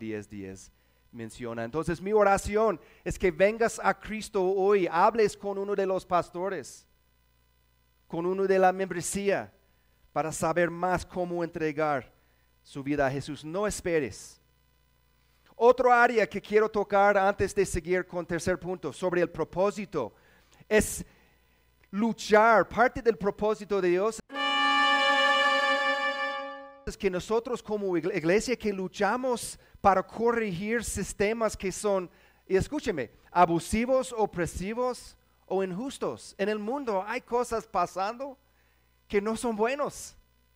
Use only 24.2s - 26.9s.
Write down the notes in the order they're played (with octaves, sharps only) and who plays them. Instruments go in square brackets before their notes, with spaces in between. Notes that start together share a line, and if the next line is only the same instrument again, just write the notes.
[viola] C#4 D5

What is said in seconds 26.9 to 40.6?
es que nosotros como iglesia que luchamos para corregir sistemas que son, y escúcheme, abusivos, opresivos o injustos. En el mundo hay cosas pasando que no son buenos.